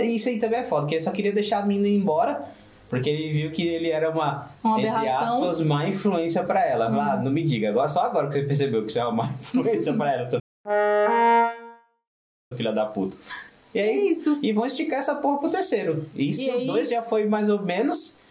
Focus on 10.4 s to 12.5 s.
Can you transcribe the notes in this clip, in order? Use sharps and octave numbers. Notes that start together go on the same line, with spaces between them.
G#3
A#3